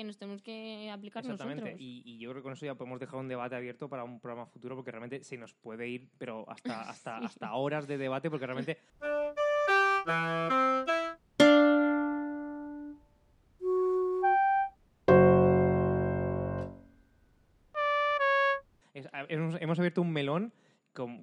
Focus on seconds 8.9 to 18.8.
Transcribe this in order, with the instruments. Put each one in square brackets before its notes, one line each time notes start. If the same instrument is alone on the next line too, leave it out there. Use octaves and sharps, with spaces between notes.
[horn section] D4
D5
G4
E3
C4
E4
[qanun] D4 F5
[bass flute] F#4
[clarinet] G5
[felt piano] F#1 F#4 C5
[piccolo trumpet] D5
C#5